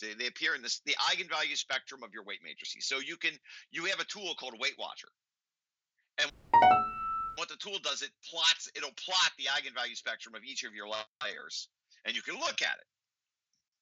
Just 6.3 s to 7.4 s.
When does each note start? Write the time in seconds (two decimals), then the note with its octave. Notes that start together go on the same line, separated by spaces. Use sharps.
6.54 A#5
6.62 F#5
6.71 E6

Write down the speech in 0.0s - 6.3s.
They, they appear in this the eigenvalue spectrum of your weight matrices. So you can you have a tool called Weight Watcher, and